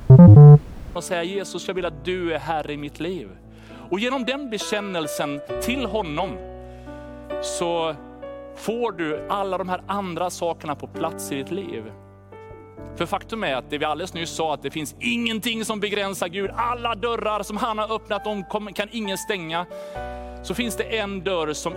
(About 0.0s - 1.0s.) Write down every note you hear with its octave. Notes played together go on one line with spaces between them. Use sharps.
C3
F3
G#2
D3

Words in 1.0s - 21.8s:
och säga Jesus, jag vill att du är Herre i mitt liv. Och genom den bekännelsen till honom så får du alla de här andra sakerna på plats i ditt liv. För faktum är att det vi alldeles nyss sa, att det finns ingenting som begränsar Gud. Alla dörrar som han har öppnat, de kan ingen stänga. Så finns det en dörr som